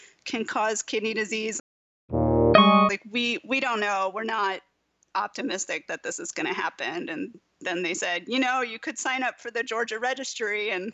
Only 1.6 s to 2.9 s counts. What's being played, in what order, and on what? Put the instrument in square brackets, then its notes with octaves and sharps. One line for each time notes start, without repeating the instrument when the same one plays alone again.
[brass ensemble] D#2 A#2
[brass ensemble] G3 G#3 [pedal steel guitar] D#5 C#6